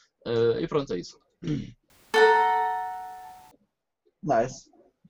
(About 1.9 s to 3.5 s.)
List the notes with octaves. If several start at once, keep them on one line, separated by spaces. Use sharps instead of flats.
A4 F#5 A#5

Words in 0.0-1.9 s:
E pronto, é isso.